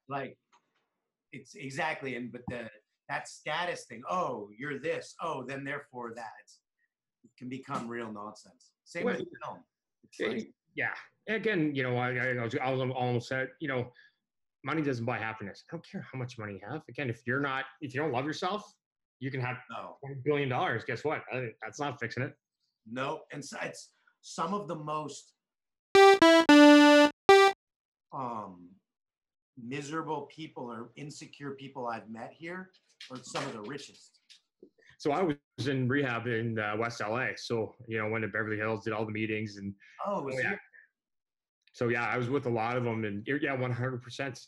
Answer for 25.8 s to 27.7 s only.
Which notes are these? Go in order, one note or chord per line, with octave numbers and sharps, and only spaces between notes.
G4
E4
D4
G4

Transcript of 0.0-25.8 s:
like it's exactly and but the that status thing, oh, you're this, oh, then therefore that it can become real nonsense. Same Well, with film. Like, yeah. Again, you know, I, I, was, I was almost said, you know, money doesn't buy happiness. I don't care how much money you have. Again, if you're not, if you don't love yourself, you can have no. billion dollars. Guess what? That's not fixing it. No, and so it's some of the most